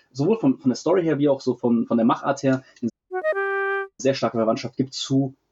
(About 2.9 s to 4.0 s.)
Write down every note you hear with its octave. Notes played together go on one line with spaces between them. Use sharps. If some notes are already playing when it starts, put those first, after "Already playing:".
F#4
D#5
G4